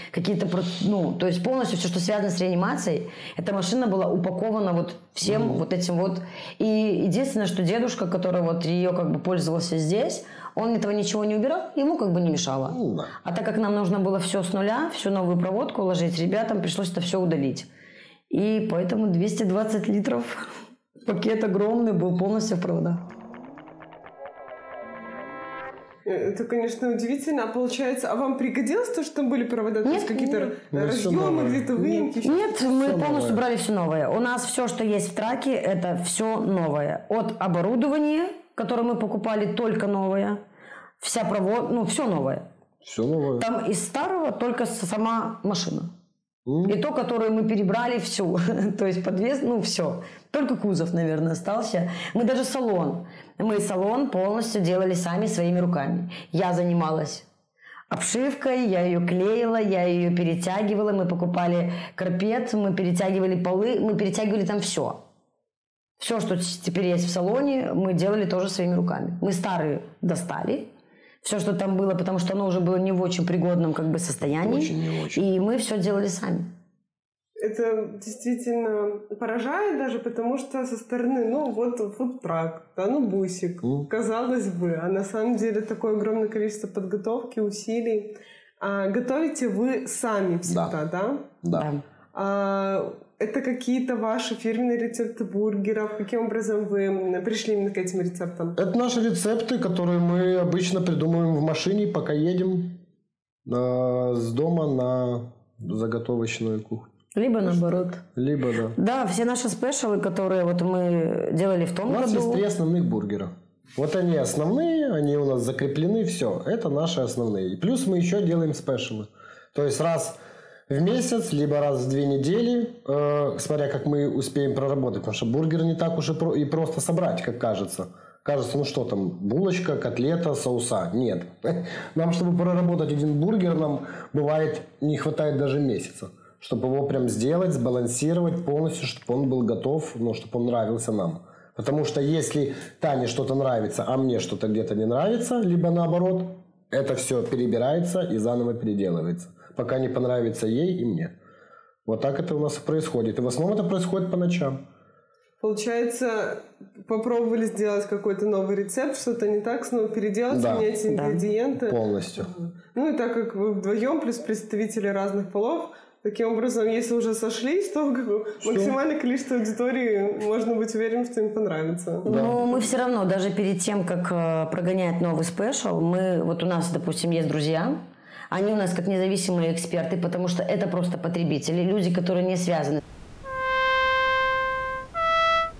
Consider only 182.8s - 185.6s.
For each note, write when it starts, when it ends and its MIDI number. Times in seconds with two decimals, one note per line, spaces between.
183.26 184.84 72
184.96 185.47 76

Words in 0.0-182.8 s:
какие-то... Ну, то есть полностью все, что связано с реанимацией, эта машина была упакована вот всем вот этим вот. И единственное, что дедушка, который вот ее как бы пользовался здесь, он этого ничего не убирал, ему как бы не мешало. Да. А так как нам нужно было все с нуля, всю новую проводку уложить, ребятам пришлось это все удалить. И поэтому 220 литров пакет огромный был полностью в проводах. Это, конечно, удивительно. А получается, а вам пригодилось то, что там были провода? То Нет, есть какие-то нет. Разъемы, где-то выемки? еще? Нет, мы Всё полностью новое. брали все новое. У нас все, что есть в траке, это все новое. От оборудования, которое мы покупали, только новое. Вся провод, ну, все новое. Все новое. Там из старого только сама машина. И то, которое мы перебрали всю. То есть подвес, ну все. Только кузов, наверное, остался. Мы даже салон. Мы салон полностью делали сами своими руками. Я занималась обшивкой, я ее клеила, я ее перетягивала. Мы покупали карпет, мы перетягивали полы, мы перетягивали там все. Все, что теперь есть в салоне, мы делали тоже своими руками. Мы старые достали, все, что там было, потому что оно уже было не в очень пригодном как бы состоянии. Очень не очень. И мы все делали сами. Это действительно поражает даже, потому что со стороны, ну вот фудтрак, да, ну бусик, Мгм. казалось бы, а на самом деле такое огромное количество подготовки, усилий. А готовите вы сами всегда, да? Да. А это какие-то ваши фирменные рецепты бургеров? Каким образом вы пришли именно к этим рецептам? Это наши рецепты, которые мы обычно придумываем в машине, пока едем э, с дома на заготовочную кухню. Либо наоборот. Либо, да. Да, все наши спешалы, которые вот мы делали в том У нас есть году. три основных бургера. Вот они основные, они у нас закреплены, все. Это наши основные. И плюс мы еще делаем спешалы. То есть раз в месяц, либо раз в две недели, э, смотря как мы успеем проработать. Потому что бургер не так уж и, про- и просто собрать, как кажется. Кажется, ну что там, булочка, котлета, соуса. Нет. Нам, чтобы проработать один бургер, нам бывает не хватает даже месяца. Чтобы его прям сделать, сбалансировать полностью, чтобы он был готов, ну, чтобы он нравился нам. Потому что если Тане что-то нравится, а мне что-то где-то не нравится, либо наоборот, это все перебирается и заново переделывается, пока не понравится ей и мне. Вот так это у нас и происходит. И в основном это происходит по ночам. Получается, попробовали сделать какой-то новый рецепт, что-то не так, снова переделать, Да. менять Да. ингредиенты. Полностью. Ну и так как вы вдвоем, плюс представители разных полов, таким образом, если уже сошлись, то бы максимальное количество аудитории можно быть уверенным, что им понравится. Но мы все равно, даже перед тем, как э, прогонять новый спешл, мы, вот у нас, допустим, есть друзья, они у нас как независимые эксперты, потому что это просто потребители, люди, которые не связаны